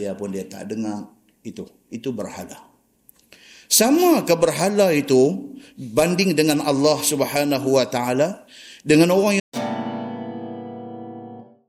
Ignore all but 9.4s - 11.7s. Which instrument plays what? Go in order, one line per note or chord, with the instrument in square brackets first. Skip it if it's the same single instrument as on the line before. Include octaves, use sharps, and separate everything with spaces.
[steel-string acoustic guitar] A2 C#3 G3 A#3 B3 E4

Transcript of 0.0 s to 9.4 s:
dia pun dia tak dengar. Itu, itu berhala. Sama ke berhala itu banding dengan Allah Subhanahu wa taala dengan orang